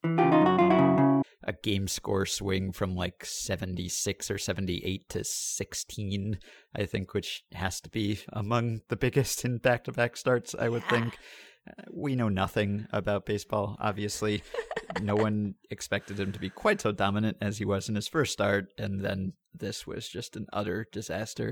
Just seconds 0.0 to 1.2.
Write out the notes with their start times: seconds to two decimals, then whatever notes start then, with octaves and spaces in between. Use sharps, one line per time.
0.04 E3
0.18 C#3 F4 G4
0.32 D#4 F4
0.41 F#2 F#4
0.59 F#2 F4
0.70 E4 F#4
0.78 C#3
0.98 C#3